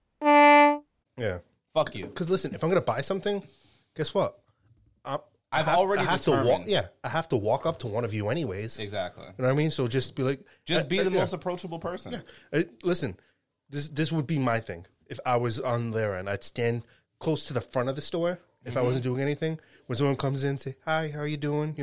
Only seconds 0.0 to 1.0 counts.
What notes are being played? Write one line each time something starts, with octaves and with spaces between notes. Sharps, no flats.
D4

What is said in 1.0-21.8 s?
Yeah. Fuck you. Because listen, if I'm going to buy something, guess what? I, I've have, already I have to walk. Yeah, I have to walk up to one of you anyways. Exactly. You know what I mean? So just be like, Just uh, be uh, the yeah. most approachable person. Uh, listen, this this would be my thing. If I was on there and I'd stand close to the front of the store, if Mm-hmm. I wasn't doing anything, when someone comes in, say, "Hi, how are you doing?" You